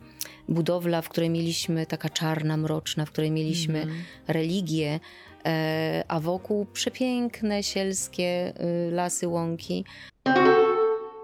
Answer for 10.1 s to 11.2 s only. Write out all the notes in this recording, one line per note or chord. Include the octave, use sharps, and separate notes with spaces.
C4
F#4
A4